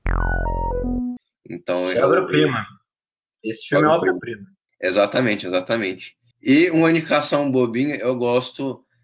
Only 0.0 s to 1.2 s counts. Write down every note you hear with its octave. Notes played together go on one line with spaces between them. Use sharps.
F1
F#6
A#5
B4
B3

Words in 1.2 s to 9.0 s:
Então, é obra-prima. Esse filme é obra-prima. Exatamente, exatamente. E uma indicação bobinha, eu gosto,